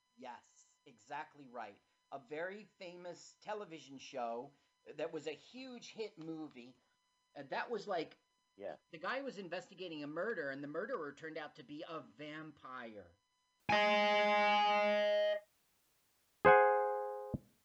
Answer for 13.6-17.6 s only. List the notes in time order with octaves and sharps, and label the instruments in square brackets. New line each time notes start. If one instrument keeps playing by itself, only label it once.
[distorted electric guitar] D#5 G#5
[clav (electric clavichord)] G#4 C5 F#5 G#5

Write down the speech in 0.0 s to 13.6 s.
Yes, exactly right. A very famous television show that was a huge hit movie. And that was like Yeah. the guy was investigating a murder, and the murderer turned out to be a vampire.